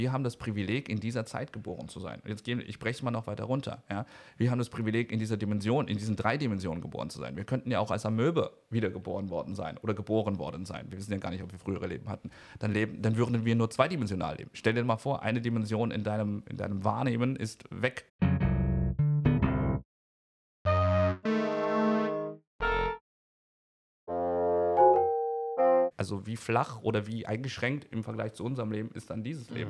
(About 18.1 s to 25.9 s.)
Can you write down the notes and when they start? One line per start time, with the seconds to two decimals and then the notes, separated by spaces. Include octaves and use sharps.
18.22 F2 C#3 F#3
18.40 F1 C2 F#3
18.99 D3
19.25 D1 D3 B3
19.42 D1 C2 F#2 C4
20.65 F#2 D#5
21.25 D#3 G#3 A3
22.60 F1 A4 A#4
24.08 F2
24.77 F#4 C5 G#5
24.94 A#4 G5
25.57 F3 C4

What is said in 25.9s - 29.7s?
Also wie flach oder wie eingeschränkt im Vergleich zu unserem Leben ist dann dieses Leben.